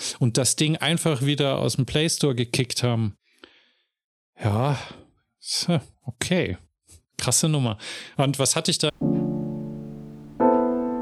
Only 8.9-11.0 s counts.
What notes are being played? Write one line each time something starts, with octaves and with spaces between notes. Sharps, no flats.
D3 F3 A3 C#4
B3 E4 A4 C5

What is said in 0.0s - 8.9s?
und das Ding einfach wieder aus dem Play Store gekickt haben, ja, okay krasse Nummer. Und was hatte ich da?